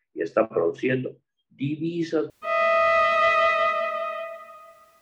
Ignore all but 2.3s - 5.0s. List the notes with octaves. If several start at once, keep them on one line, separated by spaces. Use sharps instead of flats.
D#5 E5